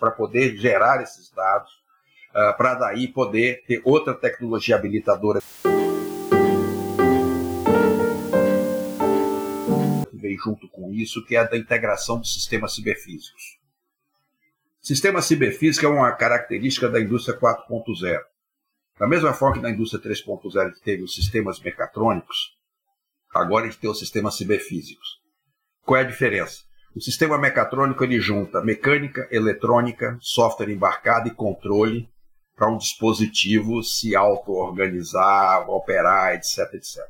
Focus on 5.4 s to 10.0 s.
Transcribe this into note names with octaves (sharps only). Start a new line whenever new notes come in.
F3 A3 D#4 G4
G2 F3 A#3 D#4 G4 A#4
F2 C3 F3 C4 G4
D#3 G3 A#3 D4 A4
A#4
A4
A#4
G3 A#3 D4 C5
A3 D4 G4 A4 D5
D3 G3 A#3